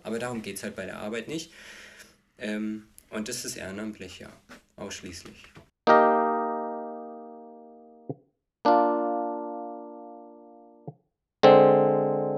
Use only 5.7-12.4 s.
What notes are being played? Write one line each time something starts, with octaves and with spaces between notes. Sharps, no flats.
A#3 D#4 G4 A#4 D#5
A#3 D4 F4
D3 G#3 C4